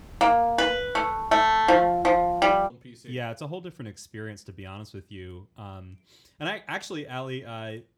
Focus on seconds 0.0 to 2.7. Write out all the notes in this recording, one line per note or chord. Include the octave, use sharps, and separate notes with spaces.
A#3
B4
A3
A3
F3
F3
G3